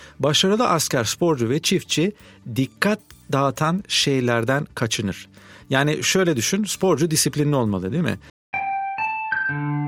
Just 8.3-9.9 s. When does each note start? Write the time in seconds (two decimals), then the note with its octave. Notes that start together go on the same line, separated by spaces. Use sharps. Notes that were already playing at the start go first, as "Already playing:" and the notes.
8.54 G5
8.98 A5
9.32 G6
9.49 D3